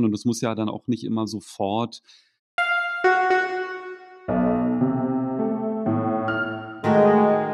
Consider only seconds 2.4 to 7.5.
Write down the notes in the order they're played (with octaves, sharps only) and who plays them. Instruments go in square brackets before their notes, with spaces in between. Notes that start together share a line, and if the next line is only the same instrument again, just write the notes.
[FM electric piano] F5
F#4
F#4
[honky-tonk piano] B1
B2
C3
A3
A2
F6
[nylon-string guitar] D#3 A3 F#4 [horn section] G#3